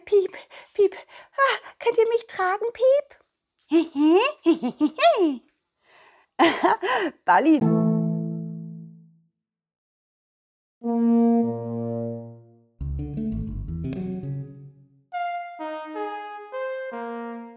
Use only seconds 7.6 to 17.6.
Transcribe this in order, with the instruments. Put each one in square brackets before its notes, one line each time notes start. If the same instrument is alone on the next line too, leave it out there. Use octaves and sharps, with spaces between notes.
[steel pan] E3 A3 A4
[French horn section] A#3
A#2
[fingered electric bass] C#2
D3
A3
G#1
G1
E2
C3
F#3
C#3
[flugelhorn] F5
D#4
G#4
C5
A#3